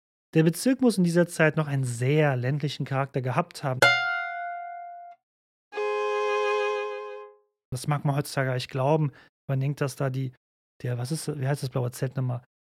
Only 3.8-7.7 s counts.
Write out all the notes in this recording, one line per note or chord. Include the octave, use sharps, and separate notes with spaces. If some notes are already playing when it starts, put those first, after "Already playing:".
F5 F#5
G#4 C5